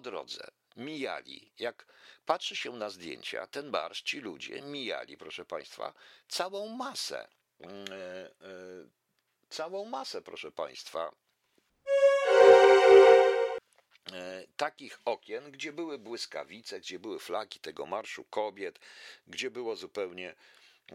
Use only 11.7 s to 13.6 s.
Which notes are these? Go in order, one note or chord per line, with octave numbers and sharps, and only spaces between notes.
C#5
G4 A#4 C5 F#5